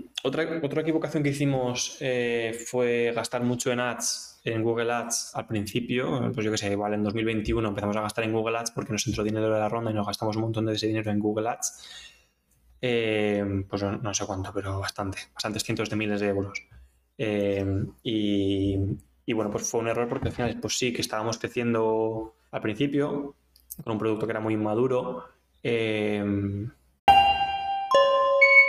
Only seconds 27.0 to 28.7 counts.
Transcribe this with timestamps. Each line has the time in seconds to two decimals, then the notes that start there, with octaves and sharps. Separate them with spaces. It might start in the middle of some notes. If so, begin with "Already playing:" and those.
27.08 G5 F7
27.91 C#5 C6
28.41 C#7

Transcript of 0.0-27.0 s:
otra, otra equivocación que hicimos eh, fue gastar mucho en ads, en Google Ads al principio. Pues yo que sé, igual en 2021 empezamos a gastar en Google Ads porque nos entró dinero de la ronda y nos gastamos un montón de ese dinero en Google Ads eh, pues no, sé cuánto, pero bastante, bastantes cientos de miles de euros. Eh, y, bueno, pues fue un error porque al final, pues sí, que estábamos creciendo al principio con un producto que era muy inmaduro eh,